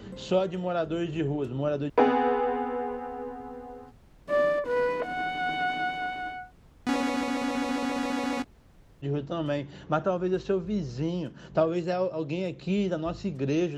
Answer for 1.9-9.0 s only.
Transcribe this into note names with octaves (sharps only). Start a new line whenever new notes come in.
B3 C4 G#4
D5
B4
F#5
B3 C#4